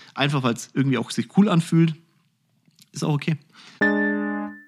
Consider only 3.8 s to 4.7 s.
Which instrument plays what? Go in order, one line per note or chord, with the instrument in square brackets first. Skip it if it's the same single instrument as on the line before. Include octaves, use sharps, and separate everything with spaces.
[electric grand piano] G#3 D4 A6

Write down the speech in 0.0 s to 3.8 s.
einfach weil es irgendwie auch sich cool anfühlt, ist auch okay.